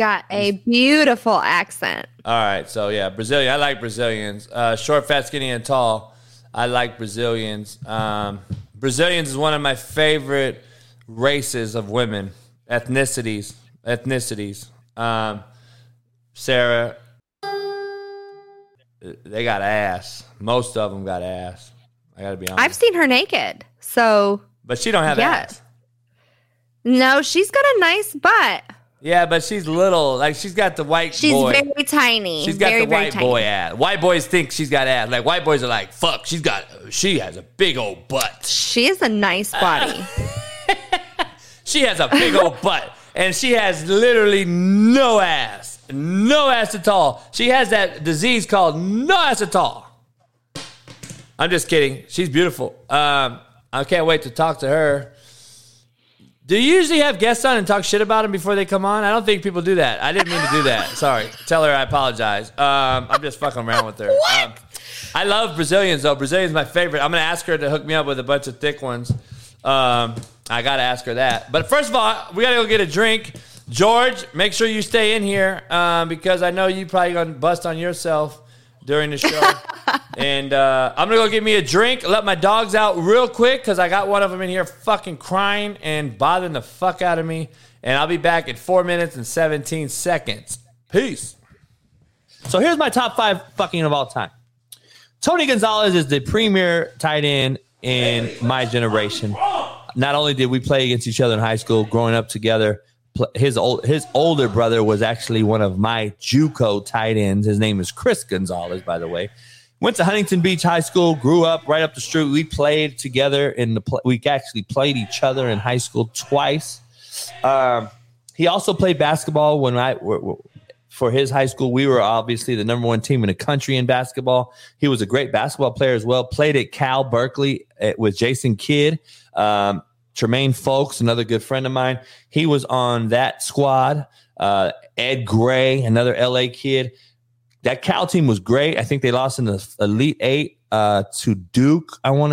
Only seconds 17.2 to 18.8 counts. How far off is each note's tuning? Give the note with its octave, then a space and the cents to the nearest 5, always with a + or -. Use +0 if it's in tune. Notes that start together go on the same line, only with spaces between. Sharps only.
G4 +35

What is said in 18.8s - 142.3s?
they got ass. Most of them got ass. I gotta be honest. I've seen her naked. So, but she don't have Yeah. ass. no, she's got a nice butt. Yeah, but she's little. Like she's got the white She's boy. very tiny. She's got very, the white boy ass. White boys think she's got ass. Like white boys are like, fuck, she's got. She has a big old butt. She has a nice body. She has a big old butt, and she has literally no ass, no ass at all. She has that disease called no ass at all. I'm just kidding. She's beautiful. Um, I can't wait to talk to her. Do you usually have guests on and talk shit about them before they come on? I don't think people do that. I didn't mean to do that. Sorry. Tell her I apologize. Um, I'm just fucking around with her. Um, I love Brazilians though. Brazilians my favorite. I'm gonna ask her to hook me up with a bunch of thick ones. Um, I gotta ask her that. But first of all, we gotta go get a drink. George, make sure you stay in here um, because I know you probably gonna bust on yourself during the show. and uh, I'm gonna go get me a drink. Let my dogs out real quick because I got one of them in here fucking crying and bothering the fuck out of me. And I'll be back in four minutes and 17 seconds. Peace. So here's my top five fucking of all time. Tony Gonzalez is the premier tight end in my generation. Not only did we play against each other in high school, growing up together, his old his older brother was actually one of my JUCO tight ends. His name is Chris Gonzalez, by the way. Went to Huntington Beach High School, grew up right up the street. We played together in the we actually played each other in high school twice. Um, he also played basketball when I for his high school. We were obviously the number one team in the country in basketball. He was a great basketball player as well. Played at Cal Berkeley uh, with Jason Kidd, um, Tremaine Fowlkes, another good friend of mine. He was on that squad. Uh, Ed Gray, another LA kid. That Cal team was great. I think they lost in the Elite Eight uh, to Duke, I want